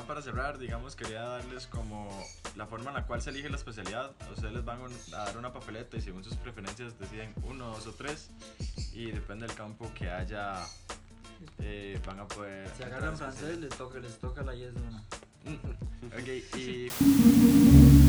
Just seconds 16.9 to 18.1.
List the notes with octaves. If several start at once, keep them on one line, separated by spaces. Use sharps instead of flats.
C#4
A#3
C#4
A#3
C#4
A#3
C#2 C#3 C#4
A#3
C#4